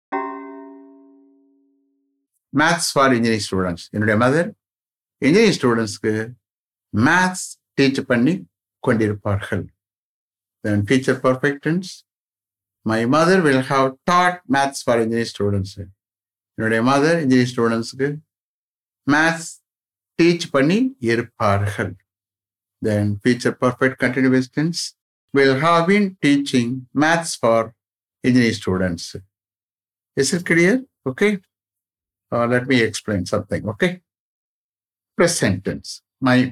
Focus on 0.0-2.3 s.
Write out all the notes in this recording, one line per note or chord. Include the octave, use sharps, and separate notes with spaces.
C#4 F#4 G4 E5 A#5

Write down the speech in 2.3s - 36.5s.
maths for engineering students என்னுடைய mother engineering ஸ்டூடெண்ட்ஸ்க்கு maths teach பண்ணி கொண்டிருப்பார்கள். Then future perfect tense my mother will have taught maths for engineering students என்னுடைய mother engineering ஸ்டூடெண்ட்ஸ்க்கு maths teach பண்ணி இருப்பார்கள் then future perfect continuous tense will have been teaching maths for engineering students is it clear okay let me explain something okay plus sentence my